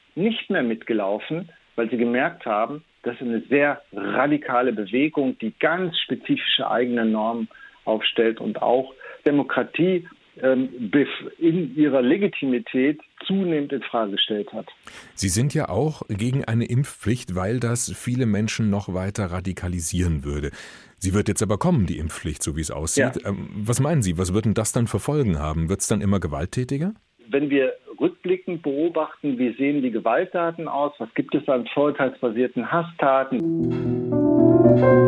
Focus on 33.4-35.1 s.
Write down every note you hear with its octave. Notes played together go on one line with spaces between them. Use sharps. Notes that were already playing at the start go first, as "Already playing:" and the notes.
Already playing: E3
B2
B2
B2 D4
E4
B2 E4
F4
B2 D5
C5
B2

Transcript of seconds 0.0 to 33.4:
nicht mehr mitgelaufen, weil sie gemerkt haben, dass eine sehr radikale Bewegung, die ganz spezifische eigene Normen aufstellt und auch Demokratie ähm, in ihrer Legitimität zunehmend in Frage gestellt hat. Sie sind ja auch gegen eine Impfpflicht, weil das viele Menschen noch weiter radikalisieren würde. Sie wird jetzt aber kommen, die Impfpflicht, so wie es aussieht. Ja. Ähm, was meinen Sie, was würden das dann für Folgen haben? Wird es dann immer gewalttätiger? Wenn wir rückblickend beobachten, wie sehen die Gewalttaten aus, was gibt es an vorteilsbasierten Hasstaten,